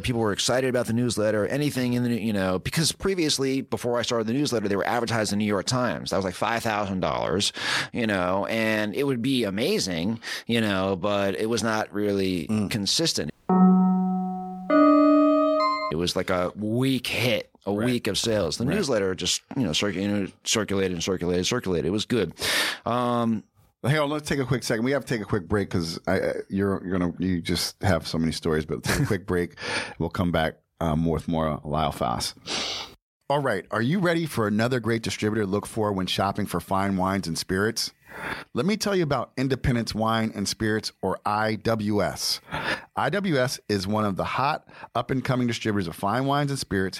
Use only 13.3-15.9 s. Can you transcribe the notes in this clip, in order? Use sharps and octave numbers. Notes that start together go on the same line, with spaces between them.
F#3
D4 D#5
C6